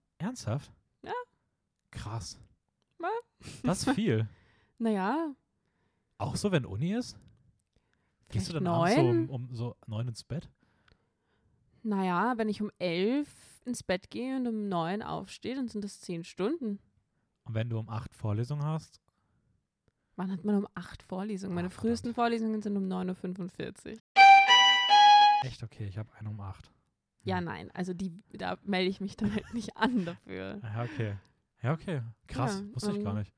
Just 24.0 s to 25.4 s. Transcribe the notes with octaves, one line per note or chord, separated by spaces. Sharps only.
G5
B5
G#5